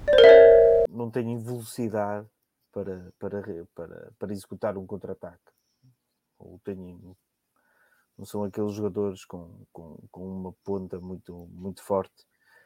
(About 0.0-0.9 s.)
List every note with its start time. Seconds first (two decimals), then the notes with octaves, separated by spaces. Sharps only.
0.08 D5
0.13 C5
0.18 A#4
0.24 E5
0.29 C#5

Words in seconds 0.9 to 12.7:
não têm velocidade para, para, para, para executar um contra-ataque. Ou têm, não são aqueles jogadores com, com, com uma ponta muito, muito forte.